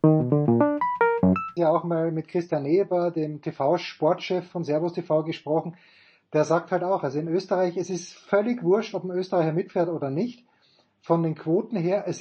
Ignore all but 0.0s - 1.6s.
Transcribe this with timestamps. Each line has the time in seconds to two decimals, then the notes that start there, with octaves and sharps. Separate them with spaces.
0.04 D#3
0.20 B2
0.32 D3
0.48 A#2
0.61 D4
0.81 B5
1.01 A#4
1.23 F#2
1.36 E6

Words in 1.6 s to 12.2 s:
Jahr auch mal mit Christian Neber, dem TV-Sportchef von Servus TV gesprochen, der sagt halt auch, also in Österreich, es ist völlig wurscht, ob ein Österreicher mitfährt oder nicht. Von den Quoten her, es